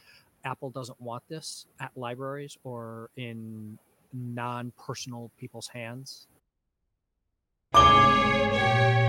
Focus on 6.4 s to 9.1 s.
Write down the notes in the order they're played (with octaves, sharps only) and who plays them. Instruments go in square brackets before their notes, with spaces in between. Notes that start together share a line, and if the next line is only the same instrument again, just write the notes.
[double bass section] F1 G#2 [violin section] G#4 C#5 [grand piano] D6 G7
[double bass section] A#2 [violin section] G4 C#5